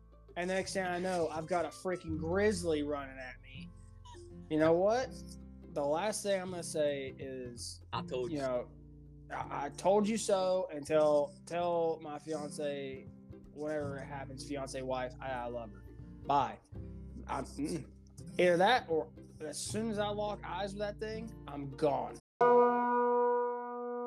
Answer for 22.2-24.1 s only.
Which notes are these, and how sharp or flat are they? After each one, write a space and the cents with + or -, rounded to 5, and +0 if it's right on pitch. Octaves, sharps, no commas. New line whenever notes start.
B3 -30